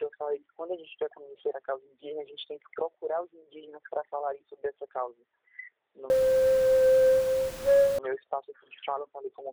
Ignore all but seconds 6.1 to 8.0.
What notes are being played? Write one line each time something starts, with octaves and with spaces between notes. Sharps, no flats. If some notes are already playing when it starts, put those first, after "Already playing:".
Already playing: C5
C#5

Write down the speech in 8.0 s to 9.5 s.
meu espaço de fala, eu falei como